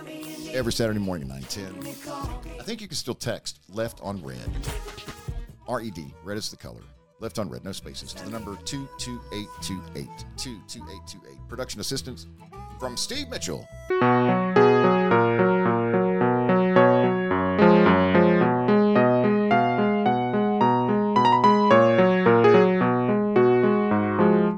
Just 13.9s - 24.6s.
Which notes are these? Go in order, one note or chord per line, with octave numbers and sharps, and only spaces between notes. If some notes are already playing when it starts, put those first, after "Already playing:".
Already playing: F#4
B2
F#3
B2 G#4
F#3
A#2 A#4
F#3
A#2
F#3
B2
F#3
B2 C#5
F#3
F#2
F3 G#3
F#2
F3 G#3
B2
G#3
B2 D#5
G#3
B2 F5
G#3
B2 F#5
G#3
B2 A#5
G#3
B2 B5
A#5
B5
G#3 B5
A#2 C#5
F#3
A#2 A#4
G#4
F#3
B2
G#3
B2 F#4
G#3
G#2
F3 G#3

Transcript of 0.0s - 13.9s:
every Saturday morning at 910. I think you can still text left on red. R E D, red is the color. Left on red, no spaces, to the number 22828. 22828. Production assistance from Steve Mitchell